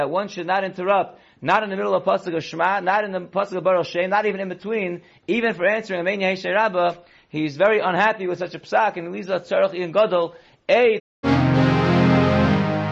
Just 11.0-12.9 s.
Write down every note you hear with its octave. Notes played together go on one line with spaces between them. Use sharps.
F2 C3 D#3 A#3 C#4
G#3 C4
F3 G#3
F3
G#2 D#3 G3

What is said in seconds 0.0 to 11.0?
that one should not interrupt, not in the middle of pasuk of Shema, not in the pasuk of Baruch Shem, not even in between, even for answering a Menya Rabbah, he's very unhappy with such a psak, and he leaves us tzarech in gadol, a,